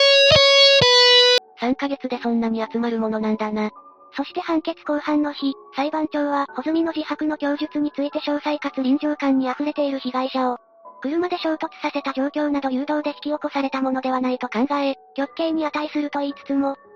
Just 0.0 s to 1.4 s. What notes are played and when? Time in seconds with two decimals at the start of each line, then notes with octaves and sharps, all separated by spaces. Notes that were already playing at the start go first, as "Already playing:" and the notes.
Already playing: C#5
0.32 D#5
0.36 C#5
0.82 B4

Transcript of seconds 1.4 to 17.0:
3ヶ月でそんなに集まるものなんだな。そして判決公判の日、裁判長は、穂積の自白の供述について詳細かつ臨場感に溢れている被害者を、車で衝突させた状況など誘導で引き起こされたものではないと考え、極刑に値すると言いつつも、